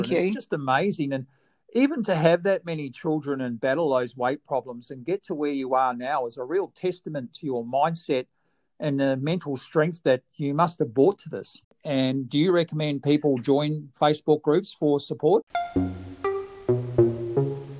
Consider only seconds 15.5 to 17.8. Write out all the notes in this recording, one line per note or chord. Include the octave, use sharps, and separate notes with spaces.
F5
F#2
G4
B2
A#2
C#3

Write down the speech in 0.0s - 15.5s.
Thank you. It's just amazing. And even to have that many children and battle those weight problems and get to where you are now is a real testament to your mindset and the mental strength that you must have brought to this. And do you recommend people join Facebook groups for support?